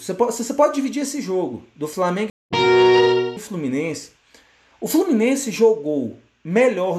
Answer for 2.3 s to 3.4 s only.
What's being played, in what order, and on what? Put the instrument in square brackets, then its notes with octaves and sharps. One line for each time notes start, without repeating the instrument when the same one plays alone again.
[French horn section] B2 F#4 [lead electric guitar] A#4